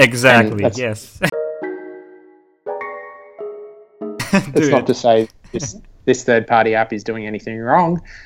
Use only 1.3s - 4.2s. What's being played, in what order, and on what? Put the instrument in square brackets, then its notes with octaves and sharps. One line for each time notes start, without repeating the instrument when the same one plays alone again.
[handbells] A#4 C#5 D#5
D#4 F#4 G#5 G6 B6
G#4 B4 D5 G5 G#5 A#5
C#6 A#6 C7 C#7
G#4 E5
A3 D#4 G#4 E5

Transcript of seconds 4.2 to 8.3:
that's not to say this this third party app is doing anything wrong.